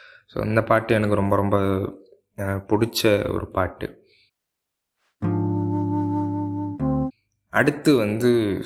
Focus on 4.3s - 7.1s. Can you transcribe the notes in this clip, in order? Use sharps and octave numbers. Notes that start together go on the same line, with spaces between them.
G#2 F3 D4
D2 C4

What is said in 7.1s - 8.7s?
அடுத்து வந்து